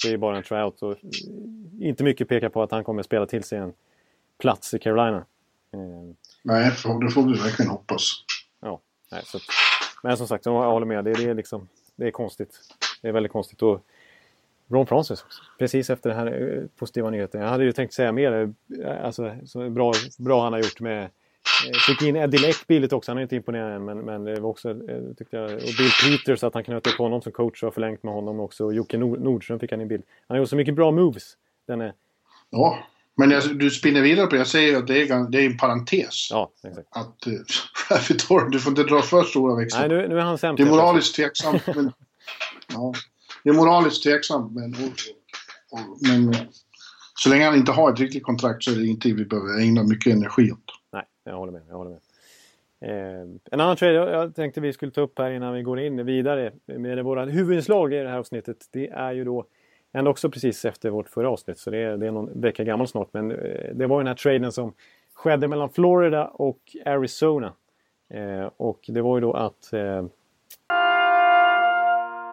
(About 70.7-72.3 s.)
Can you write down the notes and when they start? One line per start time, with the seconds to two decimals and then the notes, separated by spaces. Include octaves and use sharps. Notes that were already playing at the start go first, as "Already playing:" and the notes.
Already playing: A3 E4 F4 G4 F5
71.59 A#3 F4